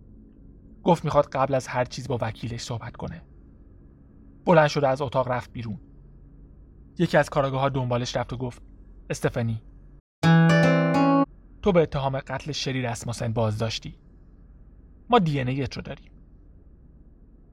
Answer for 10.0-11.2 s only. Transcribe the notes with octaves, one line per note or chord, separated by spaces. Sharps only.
E3
D5
C4
C#4